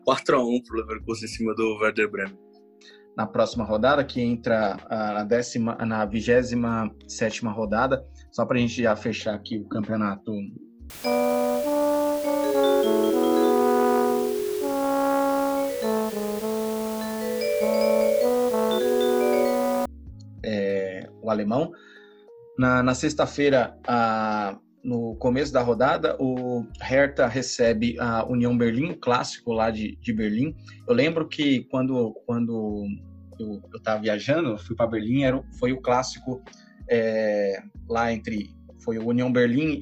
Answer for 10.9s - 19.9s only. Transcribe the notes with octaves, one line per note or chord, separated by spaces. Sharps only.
B3 D5
D4
D4 C#5
G#4
C#4 G#4
F#4
A3 E4
E4
B3
E4
G#4
F#4
C#4
C#5
B4
A3 A4
G#3
A3
A4
B4
D5
A3 C#5
C#5
D5
C#5
B3 B4
A3
F#4
B3 G#4
F#4
D5
C#5
B4
C#5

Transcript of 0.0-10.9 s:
4x1 para o Leverkusen em cima do Werder Bremen na próxima rodada, que entra a décima, na vigésima sétima rodada, só para a gente já fechar aqui o campeonato